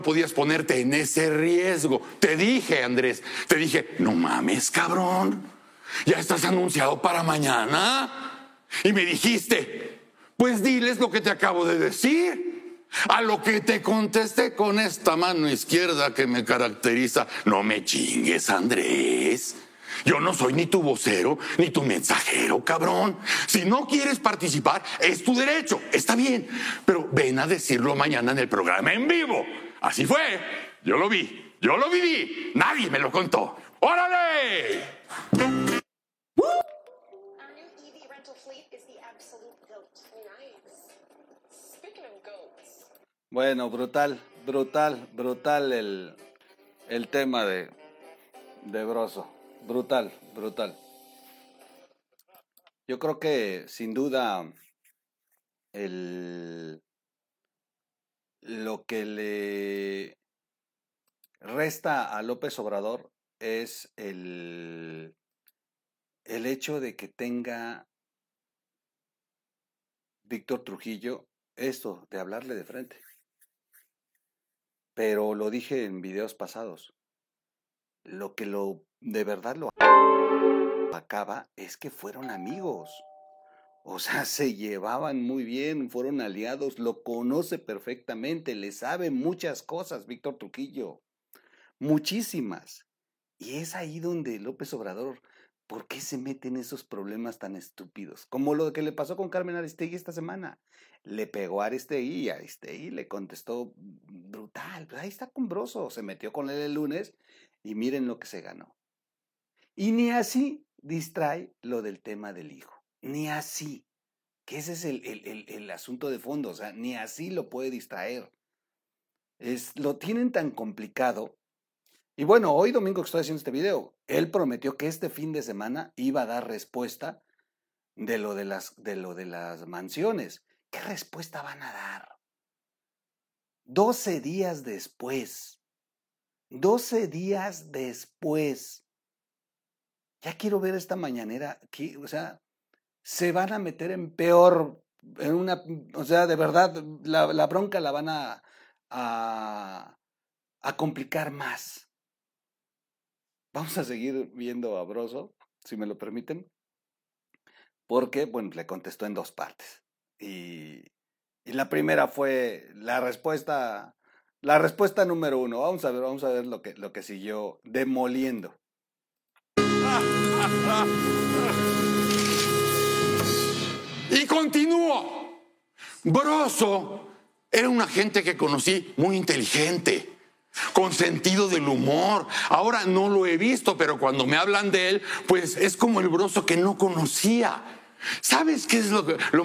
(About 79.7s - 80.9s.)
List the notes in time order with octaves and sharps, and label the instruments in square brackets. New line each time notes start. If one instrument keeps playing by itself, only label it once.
[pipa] G#3 D4 C5 [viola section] C#4 G4 A4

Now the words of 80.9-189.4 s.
acaba es que fueron amigos. O sea, se llevaban muy bien, fueron aliados, lo conoce perfectamente, le sabe muchas cosas Víctor Trujillo, muchísimas. Y es ahí donde López Obrador, ¿por qué se mete en esos problemas tan estúpidos? Como lo que le pasó con Carmen Aristegui esta semana. Le pegó a Aristegui y Aristegui le contestó brutal. Pues ahí está cumbroso, se metió con él el lunes y miren lo que se ganó. Y ni así distrae lo del tema del hijo. Ni así. Que ese es el, asunto de fondo. O sea, ni así lo puede distraer. Es, lo tienen tan complicado. Y bueno, hoy domingo que estoy haciendo este video, él prometió que este fin de semana iba a dar respuesta de lo de las, de lo de las mansiones. ¿Qué respuesta van a dar? 12 días después. 12 días después ya quiero ver esta mañanera, que, o sea, se van a meter en peor, en una, o sea, de verdad, la, bronca la van a, a, a, complicar más. Vamos a seguir viendo a Broso, si me lo permiten, porque, bueno, le contestó en dos partes. Y, y la primera fue la respuesta, la respuesta número uno. Vamos a ver, vamos a ver lo que, lo que siguió demoliendo. Y continúo. Broso era una gente que conocí muy inteligente, con sentido del humor. Ahora no lo he visto, pero cuando me hablan de él, pues es como el broso que no conocía. ¿Sabes qué es lo, lo